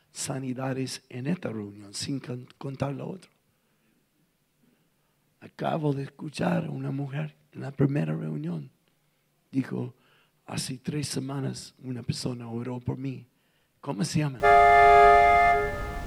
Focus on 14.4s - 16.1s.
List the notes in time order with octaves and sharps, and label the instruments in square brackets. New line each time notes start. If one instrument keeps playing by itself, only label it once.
[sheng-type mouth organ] G#4 D5 F5